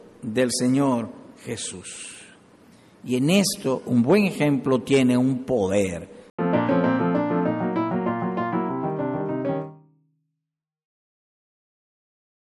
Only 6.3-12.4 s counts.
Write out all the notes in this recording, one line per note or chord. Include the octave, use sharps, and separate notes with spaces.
F3 A3 C4
A#2 D4
F3 A3 C4 C#4
A#2 C4
F3 A3 C4
A#2 D4
F3 A3 C4
A#2 D#4
F#3 A#3
A#2 E4
F#3 A#3
A#2 F4
F#3 A#3
A#2 F4
F#3 A#3 E4
C3
D#3 G3
C3 D4
D#3 G3
C3 D#4
D#3 G3 C#4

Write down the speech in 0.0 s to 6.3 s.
del Señor Jesús. Y en esto un buen ejemplo tiene un poder